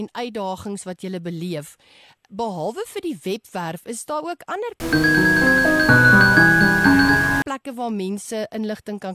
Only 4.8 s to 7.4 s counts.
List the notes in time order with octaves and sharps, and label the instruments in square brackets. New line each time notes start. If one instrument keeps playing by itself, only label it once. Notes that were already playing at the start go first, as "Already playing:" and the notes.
Already playing: [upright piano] B3 E4
[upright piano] D#3 [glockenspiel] G6
[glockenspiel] G#6
[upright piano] F#3 [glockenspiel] G6
[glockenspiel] G#6
[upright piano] C4 [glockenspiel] G6
[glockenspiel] G#6
G6
[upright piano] D#4
[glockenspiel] G6
[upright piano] B2 [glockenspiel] F#6
[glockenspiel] F#6
[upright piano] G3
[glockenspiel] G6
[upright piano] E3 [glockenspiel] G#6
[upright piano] G3 [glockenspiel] G6
[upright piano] F#2 [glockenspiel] G6
[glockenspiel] G6
[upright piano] C#3 [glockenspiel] G#6